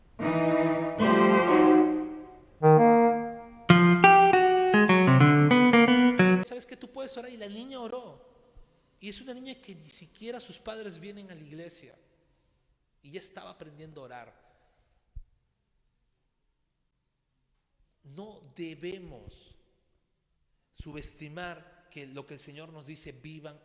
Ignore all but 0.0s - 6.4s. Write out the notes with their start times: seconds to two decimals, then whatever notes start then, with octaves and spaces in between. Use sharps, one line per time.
0.21 E3 D#4
1.00 F3 G3 A3 G4 C5
1.48 D#4 F#4 C#5
2.63 D#3
2.78 A#3
3.70 F3
4.04 G4
4.33 F#4
4.74 G#3
4.89 F#3
5.07 C3
5.20 D3
5.51 B3
5.73 A#3
5.88 B3
6.19 F#3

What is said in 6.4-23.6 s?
¿sabes que tú puedes orar? Y la niña oró. Y es una niña que ni siquiera sus padres vienen a la iglesia. Y ya estaba aprendiendo a orar. No debemos subestimar que lo que el Señor nos dice, vivan